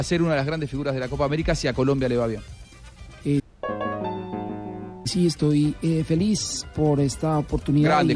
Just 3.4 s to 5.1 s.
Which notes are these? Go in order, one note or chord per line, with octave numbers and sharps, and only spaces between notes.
C#5
G#2 C5
G#2 C#5
D#5
F#3 A5
F#3
G#2
G#2
F#3
F#3